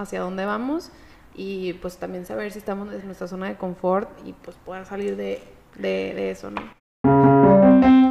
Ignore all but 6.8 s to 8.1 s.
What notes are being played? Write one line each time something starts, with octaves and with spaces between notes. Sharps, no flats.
C#3
C#3
G3
C4
C4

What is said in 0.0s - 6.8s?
¿Hacia dónde vamos? Y pues también saber si estamos en nuestra zona de confort y pues poder salir de, de, de eso, ¿no?